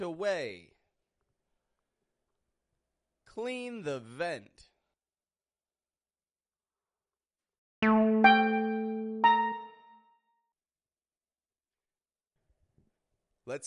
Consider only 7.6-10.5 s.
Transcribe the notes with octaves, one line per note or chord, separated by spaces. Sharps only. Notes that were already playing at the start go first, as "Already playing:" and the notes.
A3
G5
A#5